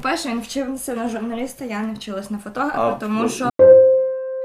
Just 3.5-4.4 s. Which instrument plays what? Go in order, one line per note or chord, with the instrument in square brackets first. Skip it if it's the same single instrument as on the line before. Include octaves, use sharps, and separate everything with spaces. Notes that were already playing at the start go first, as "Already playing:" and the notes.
[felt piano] C5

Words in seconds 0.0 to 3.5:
По-перше, він вчився на журналіста, я не вчилась на фотографа, А тому ну, що.